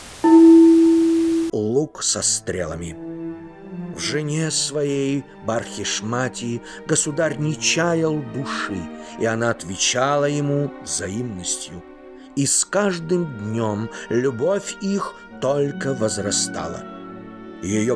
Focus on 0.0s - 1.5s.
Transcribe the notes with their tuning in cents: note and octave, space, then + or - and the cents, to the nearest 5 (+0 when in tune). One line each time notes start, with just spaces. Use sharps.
E4 +0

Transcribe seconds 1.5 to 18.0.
лук со стрелами. В жене своей, Бархишмати, государь не чаял души, и она отвечала ему взаимностью. И с каждым днем любовь их только возрастала– ее